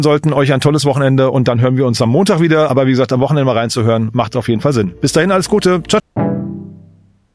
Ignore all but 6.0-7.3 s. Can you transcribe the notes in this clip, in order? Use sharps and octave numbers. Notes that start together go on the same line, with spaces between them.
G2 A#2 C#3 E3 G3